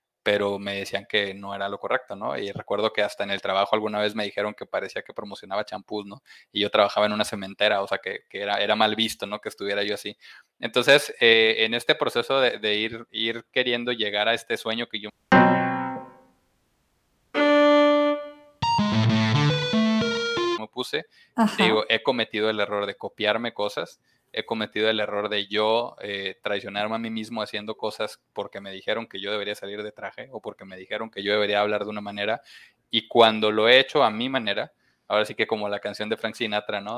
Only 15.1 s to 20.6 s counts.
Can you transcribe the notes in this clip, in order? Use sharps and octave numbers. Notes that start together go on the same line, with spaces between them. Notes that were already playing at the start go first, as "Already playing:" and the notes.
B2 F#3 C4
D4
A#5
G#3
A2
A2
D3
B4
A3
A#4
F4